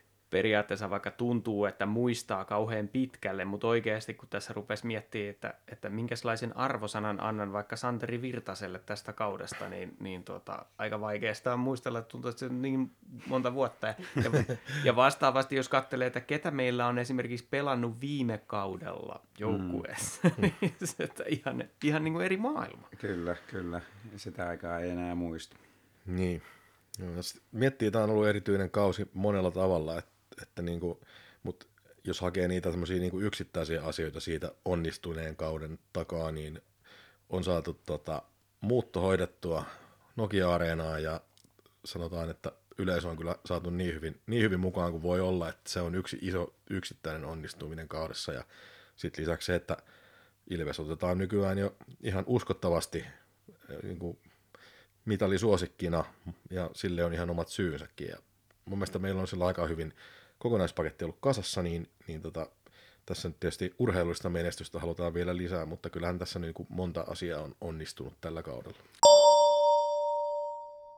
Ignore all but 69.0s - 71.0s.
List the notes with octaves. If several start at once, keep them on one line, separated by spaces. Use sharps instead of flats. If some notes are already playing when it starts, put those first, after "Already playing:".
D5 A#5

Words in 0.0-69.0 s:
periaatteessa vaikka tuntuu, että muistaa kauhean pitkälle, mutta oikeasti kun tässä rupesi miettimään, että, että minkälaisen arvosanan annan vaikka Santeri Virtaselle tästä kaudesta, niin, niin tuota, aika vaikeasta on muistella, että tuntuu, että se on niin monta vuotta. Ja, ja vastaavasti, jos katselee, että ketä meillä on esimerkiksi pelannut viime kaudella joukkueessa, mm. niin se, että ihan, ihan niin kuin eri maailma. Kyllä, kyllä. Sitä aikaa ei enää muista. Niin. Joo, miettii, että tämä on ollut erityinen kausi monella tavalla, että että niin kuin, mutta jos hakee niitä semmoisia niin yksittäisiä asioita siitä onnistuneen kauden takaa, niin on saatu tota, muutto hoidettua Nokia-areenaa ja sanotaan, että yleisö on kyllä saatu niin hyvin, niin hyvin mukaan kuin voi olla, että se on yksi iso yksittäinen onnistuminen kaudessa. Ja sitten lisäksi se, että Ilves otetaan nykyään jo ihan uskottavasti eh, niin kuin mitalisuosikkina ja sille on ihan omat syynsäkin ja mun mielestä meillä on sillä aika hyvin kokonaispaketti ollut kasassa, niin, niin tota, tässä nyt tietysti urheilullista menestystä halutaan vielä lisää, mutta kyllähän tässä niin kuin monta asiaa on onnistunut tällä kaudella.